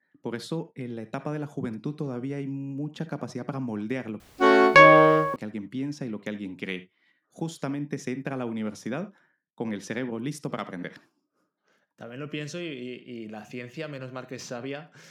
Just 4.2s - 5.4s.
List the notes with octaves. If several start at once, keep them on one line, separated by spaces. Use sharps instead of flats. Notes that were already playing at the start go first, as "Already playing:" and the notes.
A3 C#4 F#4
D#3 C#5